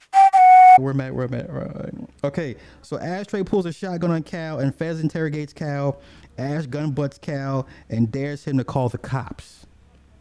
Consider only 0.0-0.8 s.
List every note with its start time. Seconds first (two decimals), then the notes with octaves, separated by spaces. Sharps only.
0.14 G5
0.33 G5
0.38 F#5